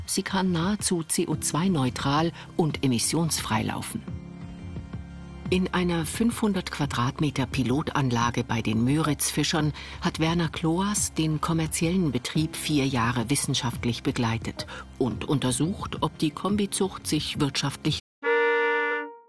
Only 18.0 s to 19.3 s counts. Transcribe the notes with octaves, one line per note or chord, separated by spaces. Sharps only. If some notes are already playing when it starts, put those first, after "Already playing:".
D4 A#4